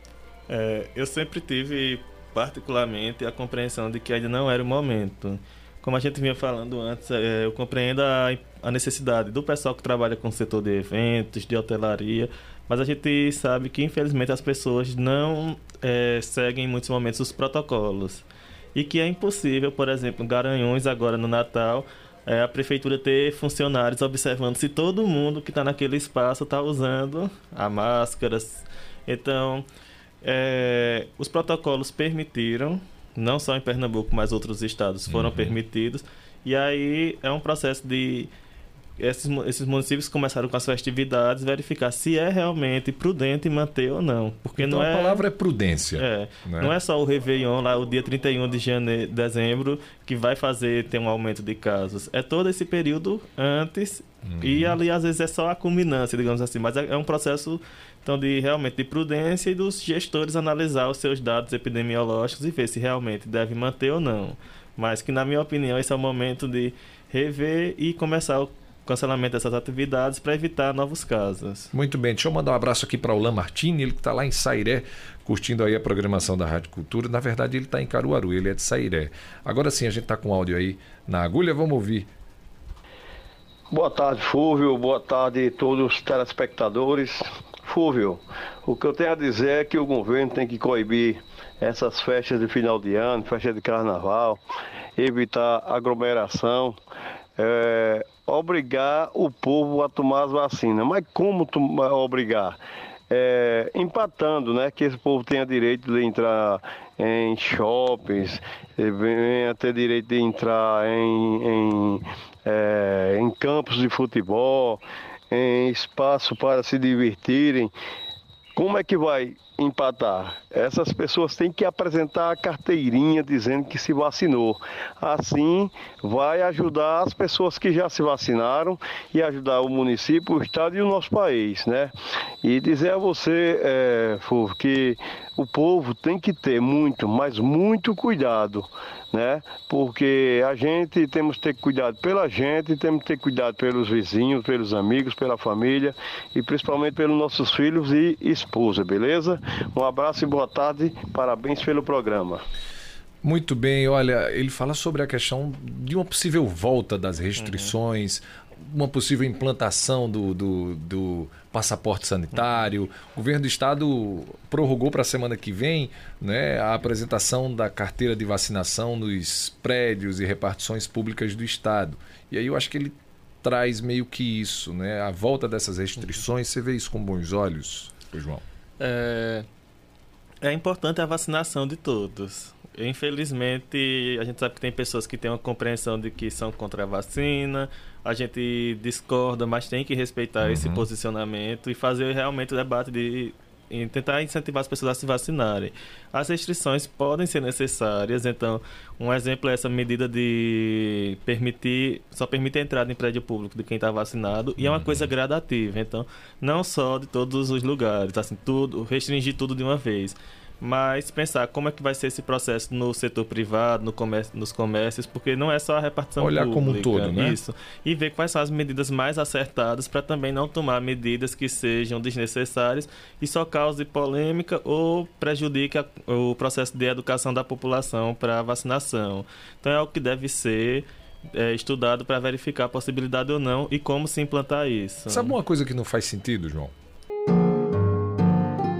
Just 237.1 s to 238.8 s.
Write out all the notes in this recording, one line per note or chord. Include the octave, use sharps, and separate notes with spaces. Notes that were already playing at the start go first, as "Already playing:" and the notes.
Already playing: G#4
D3 F3 A#3
G2
D3 F3 A#3
G4
F4